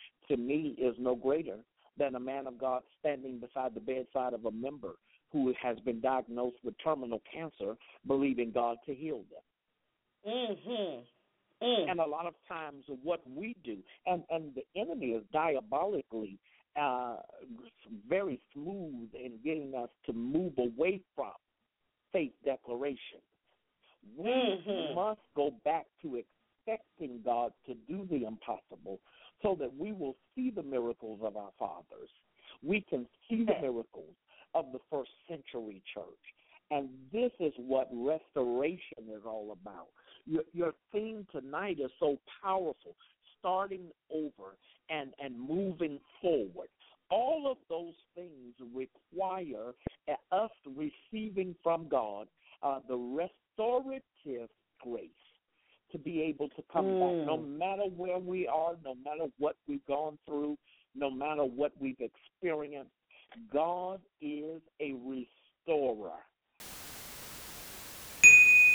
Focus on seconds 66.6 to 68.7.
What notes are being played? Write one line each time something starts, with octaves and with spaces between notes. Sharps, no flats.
D#7